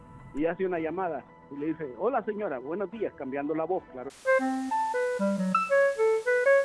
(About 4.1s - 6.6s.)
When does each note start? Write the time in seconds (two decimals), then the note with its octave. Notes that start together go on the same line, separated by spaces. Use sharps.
4.27 C5
4.40 C4
4.71 A5
4.94 B4
5.19 G3
5.38 F#3
5.54 E6
5.71 C#5
5.98 A4
6.26 B4
6.46 C#5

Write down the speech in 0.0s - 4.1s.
Y hace una llamada y le dice, hola señora, buenos días, cambiando la voz, claro